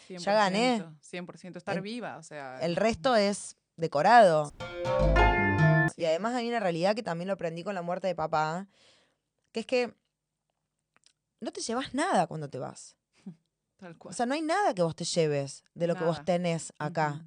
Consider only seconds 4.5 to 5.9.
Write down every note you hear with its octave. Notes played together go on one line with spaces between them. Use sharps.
F3
C3 F#3 G3
G#1 F2 E4
F4 G#4 F5 A5
G2
D#3 E4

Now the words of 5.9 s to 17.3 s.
Sí. Y además hay una realidad que también lo aprendí con la muerte de papá, que es que no te llevas nada cuando te vas. Tal cual. O sea, no hay nada que vos te lleves de lo que vos tenés acá,